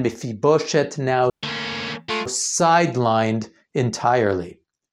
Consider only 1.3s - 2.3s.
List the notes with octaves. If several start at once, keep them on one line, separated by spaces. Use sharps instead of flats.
D3 A3 A#3 C#4
G#3 A3 F4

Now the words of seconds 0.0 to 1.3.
Mephibosheth now